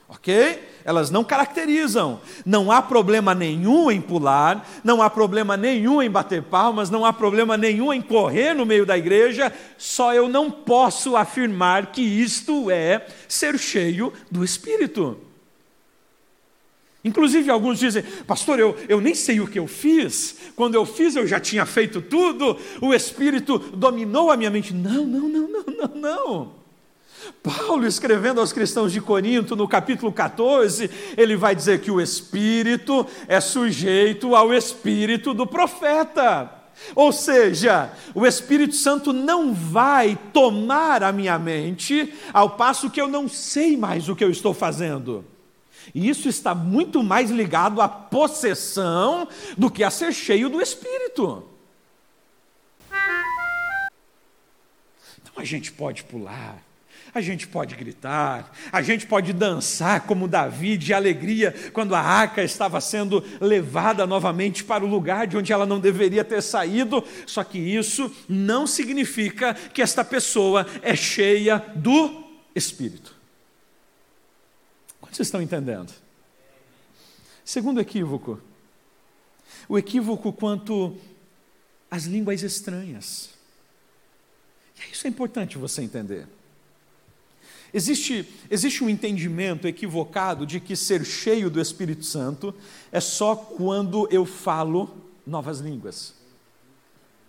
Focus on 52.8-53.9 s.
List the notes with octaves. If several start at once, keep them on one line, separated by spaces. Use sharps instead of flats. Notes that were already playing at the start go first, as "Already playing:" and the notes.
G4
F4
B5
F5
G5